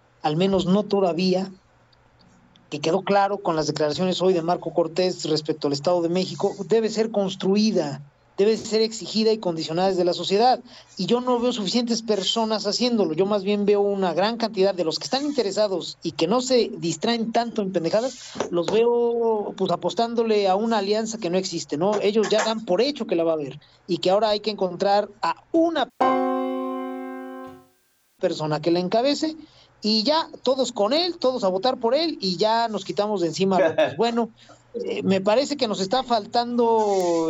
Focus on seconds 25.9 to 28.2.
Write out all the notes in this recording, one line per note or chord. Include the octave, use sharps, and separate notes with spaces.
C4 F#4 F#5 G5 C6